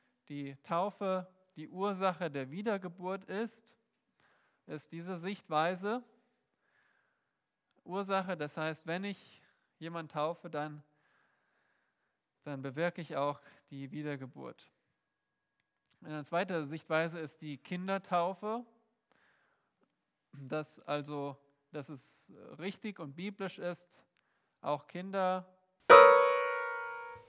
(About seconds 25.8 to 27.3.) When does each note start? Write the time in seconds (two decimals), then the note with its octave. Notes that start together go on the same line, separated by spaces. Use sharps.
25.90 A#4 B4 C#5 D#6 E6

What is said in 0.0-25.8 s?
die Taufe die Ursache der Wiedergeburt ist, ist diese Sichtweise. Ursache, das heißt, wenn ich jemanden taufe, dann, dann bewirke ich auch die Wiedergeburt. Eine zweite Sichtweise ist die Kindertaufe, dass also, dass es richtig und biblisch ist, auch Kinder,